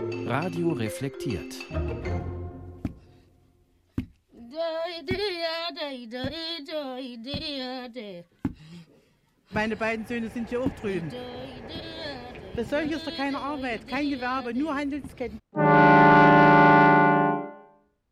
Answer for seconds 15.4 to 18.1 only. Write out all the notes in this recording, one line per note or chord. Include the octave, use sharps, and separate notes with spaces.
D#3 F#3 G#3 D4 F4 G4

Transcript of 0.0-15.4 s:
Radio reflektiert. Meine beiden Söhne sind hier auch drüben. Für solche ist da keine Arbeit, kein Gewerbe, nur Handelsketten.